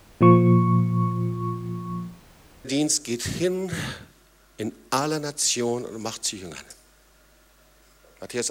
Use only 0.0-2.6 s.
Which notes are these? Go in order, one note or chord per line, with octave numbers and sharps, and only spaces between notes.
A#2 F3 C#6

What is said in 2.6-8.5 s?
Dienst, geht hin in alle Nationen und macht zu Jüngern. Matthäus